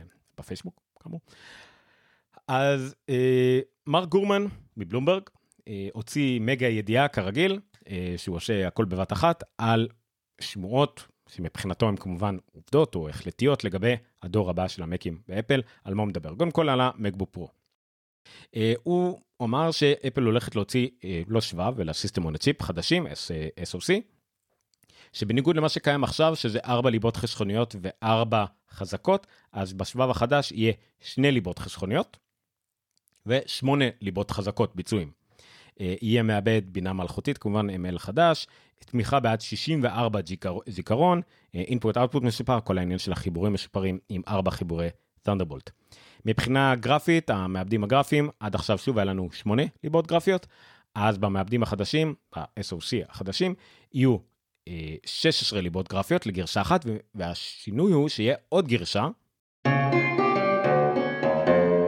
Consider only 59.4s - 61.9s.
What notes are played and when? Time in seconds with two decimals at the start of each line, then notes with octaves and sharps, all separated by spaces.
59.65 C#3
59.92 F4
60.18 G4
60.35 G3
60.64 D2
60.96 C#4
61.23 D#2
61.47 F2